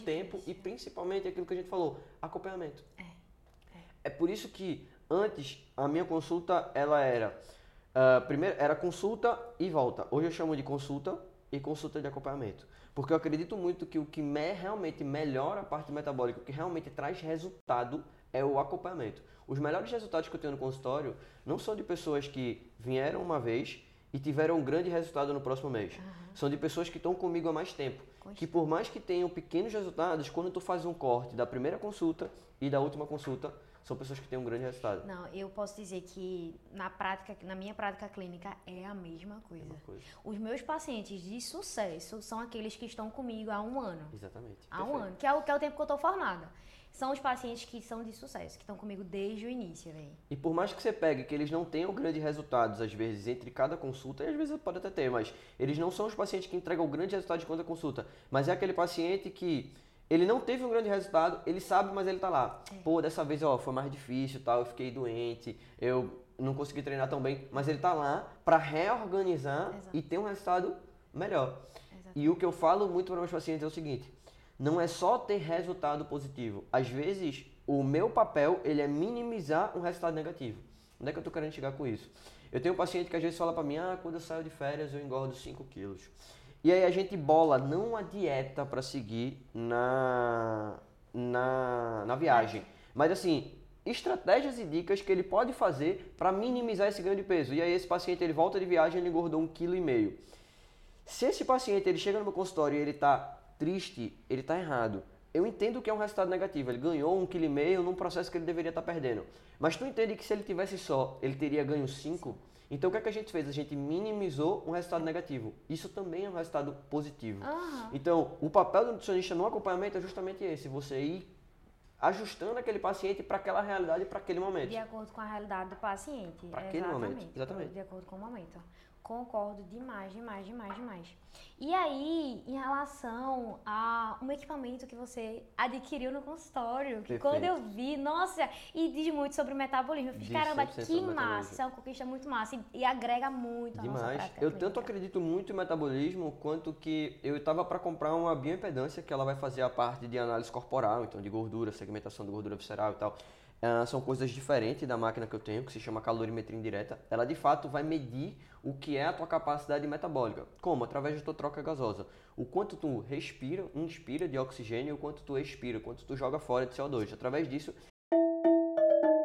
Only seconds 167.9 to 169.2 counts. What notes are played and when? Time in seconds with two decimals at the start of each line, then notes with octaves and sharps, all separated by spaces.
168.12 E4 E5
168.44 E4 E5
168.77 D#5
168.90 D5
169.03 D#4 D#5